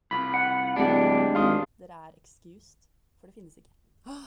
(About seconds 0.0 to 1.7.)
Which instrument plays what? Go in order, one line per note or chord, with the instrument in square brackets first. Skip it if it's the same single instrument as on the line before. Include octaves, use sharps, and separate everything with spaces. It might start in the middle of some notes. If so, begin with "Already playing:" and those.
[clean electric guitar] C2 F4 [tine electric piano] B5
[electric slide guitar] F#5
[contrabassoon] D1 [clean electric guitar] G#3 G4 [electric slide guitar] D4
[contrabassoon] G#1 [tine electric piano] F5 C6 D#6